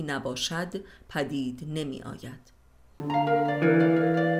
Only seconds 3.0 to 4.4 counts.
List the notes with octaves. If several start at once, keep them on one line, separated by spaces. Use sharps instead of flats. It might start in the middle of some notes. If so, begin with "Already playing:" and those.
Already playing: D3
F5 A#5
A#4
D5 F5
E3 A#4
D5 F5
A#4
D5 F5